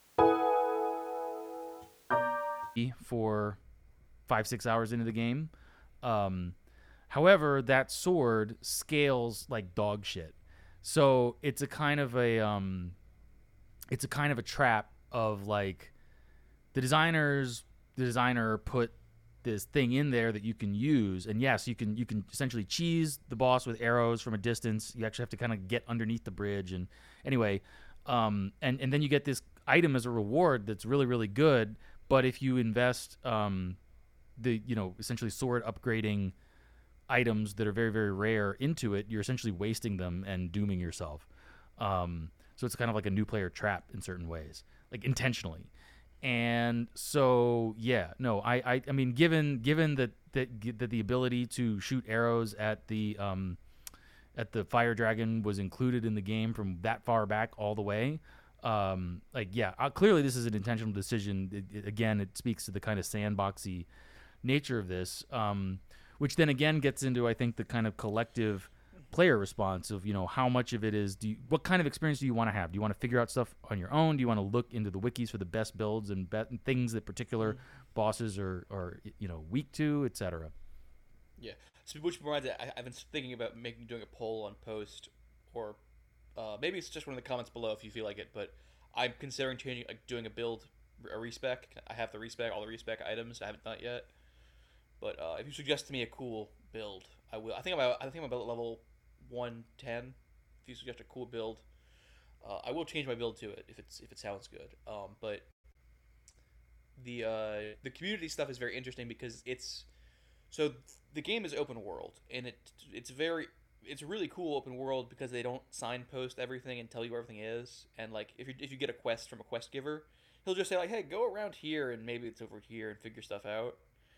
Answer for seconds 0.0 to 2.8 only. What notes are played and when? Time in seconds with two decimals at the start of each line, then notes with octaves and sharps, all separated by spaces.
0.18 E4 A4 B4 F#5 G#5 D#6
2.10 D5 A#5 D6 G6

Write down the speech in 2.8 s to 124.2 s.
for five six hours into the game. Um, however, that sword scales like dog shit, so it's a kind of a um, it's a kind of a trap of like the designers the designer put this thing in there that you can use. And yes you can you can essentially cheese the boss with arrows from a distance. You actually have to kind of get underneath the bridge and anyway um, and and then you get this item as a reward that's really really good but if you invest um, the you know essentially sword upgrading items that are very very rare into it you're essentially wasting them and dooming yourself. Um, so it's kind of like a new player trap in certain ways like intentionally. And so yeah no i i, I mean given given that that that the ability to shoot arrows at the um at the fire dragon was included in the game from that far back all the way um like yeah uh, clearly this is an intentional decision. It, it- again it speaks to the kind of sandboxy nature of this um which then again gets into i think the kind of collective player response of you know how much of it is do you, what kind of experience do you want to have? Do you want to figure out stuff on your own? Do you want to look into the wikis for the best builds and bet things that particular bosses are are you know weak to etc Yeah. So which I, I've been thinking about making doing a poll on post, or uh, maybe it's just one of the comments below if you feel like it. But I'm considering changing, like doing a build, a respec. I have the respec, all the respec items. I haven't done it yet. But uh, if you suggest to me a cool build, I will. I think I'm. I think I'm about level 110. If you suggest a cool build, uh, I will change my build to it if it's if it sounds good. Um, but the uh, the community stuff is very interesting because it's so the game is open world and it it's very it's a really cool open world because they don't signpost everything and tell you where everything is. And like if you if you get a quest from a quest giver he'll just say like hey go around here and maybe it's over here and figure stuff out.